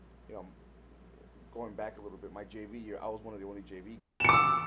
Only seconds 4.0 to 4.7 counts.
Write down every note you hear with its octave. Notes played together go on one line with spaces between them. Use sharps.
D6 E6 C#7 E7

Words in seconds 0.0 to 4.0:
you know, going back a little bit, my JV year, I was one of the only JV